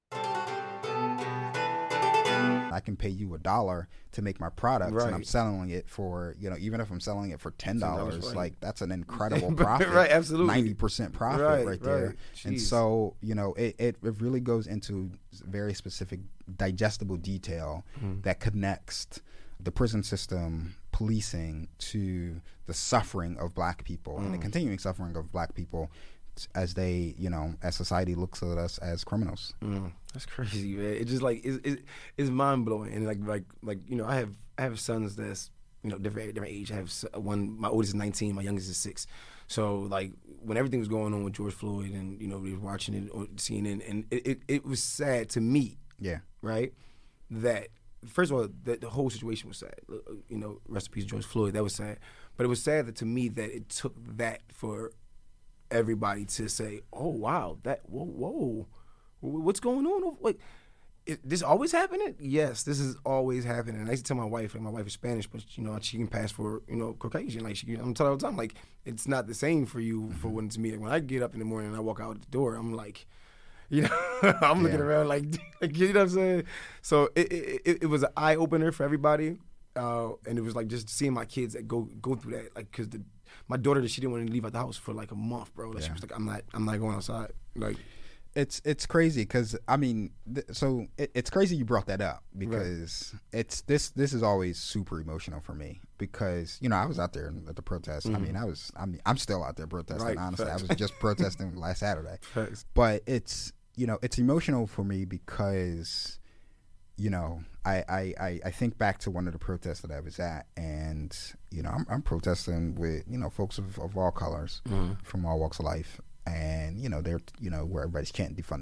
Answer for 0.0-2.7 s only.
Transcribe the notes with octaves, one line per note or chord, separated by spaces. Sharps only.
A2 G3 C4 A4
G4
F#4
A2 G3 C4 G4
B2 G3 B3 A4
B2 G3 B3
E3 A3 D4 B4
E3 A3 D4 B4
G4
A4
B2 G3 B3 E4 B4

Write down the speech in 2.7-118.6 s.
i can pay you a dollar to make my product and i'm selling it for you know even if i'm selling it for ten dollars right. like that's an incredible profit right, absolutely. 90% profit Right, right, there right. and so you know it, it, it really goes into very specific digestible detail Mm-hmm. that connects the prison system, policing, to the suffering of black people and the Mm. continuing suffering of black people as they, you know, as society looks at us as criminals. Mm, that's crazy, man. It just like it's it, it's mind blowing, and like like like you know, I have I have sons that's you know different different age. I have one. My oldest is nineteen. My youngest is six. So like when everything was going on with George Floyd, and you know we were watching it or seeing it, and it, it, it was sad to me, Yeah. right? That first of all, that the whole situation was sad. You know, rest in peace, George Floyd. That was sad, but it was sad that to me that it took that for everybody to say, "Oh wow, that whoa whoa, Wh- what's going on?" Like, it, this always happening? Yes, this is always happening. And I used to tell my wife, like my wife is Spanish, but you know she can pass for you know Caucasian. Like she, I'm telling her all the time, like it's not the same for you for when it's me. When I get up in the morning and I walk out the door, I'm like. You know, I'm looking Yeah. around like, like, you know what I'm saying. So it it, it, it was an eye opener for everybody, uh, and it was like just seeing my kids that go go through that, like, cause my daughter she didn't want to leave out the house for like a month, bro. Like she was like, I'm not I'm not going outside. Like, It's it's crazy because I mean, th- so it, it's crazy you brought that up because it's this this is always super emotional for me because you know I was out there at the protest. I mean, mm-hmm. I was I mean I'm still out there protesting. Right, honestly, facts. I was just protesting last Saturday. Facts. But it's you know it's emotional for me because you know I, I I I think back to one of the protests that I was at and you know I'm, I'm protesting with you know folks of, of all colors mm-hmm. from all walks of life and you know they're you know where everybody's chanting defund